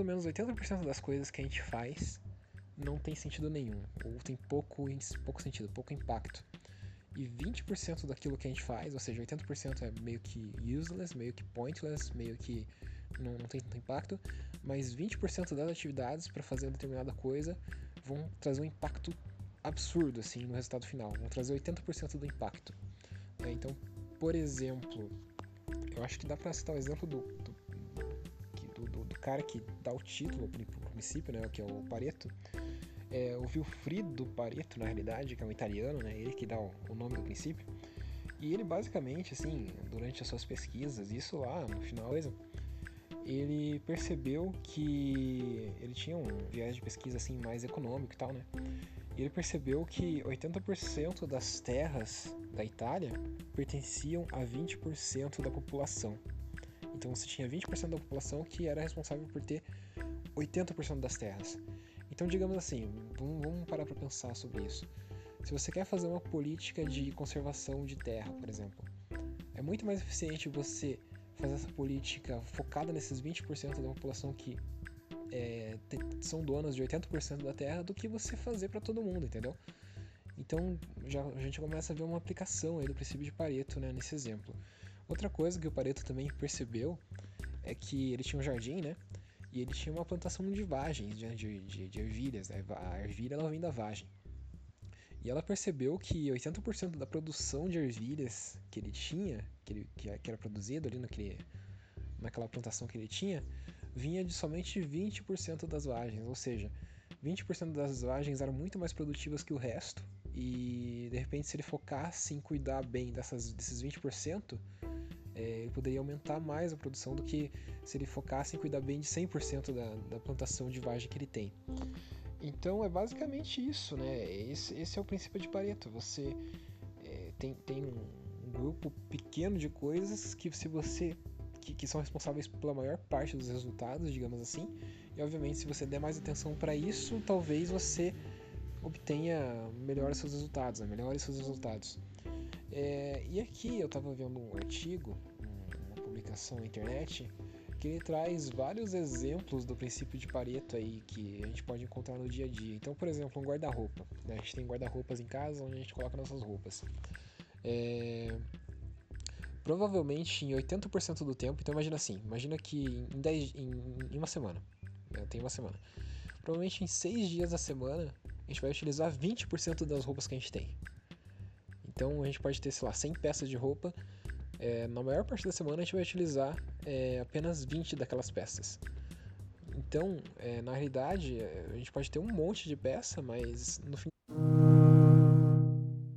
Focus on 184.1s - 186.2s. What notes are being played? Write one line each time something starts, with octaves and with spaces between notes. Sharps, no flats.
B2 D#3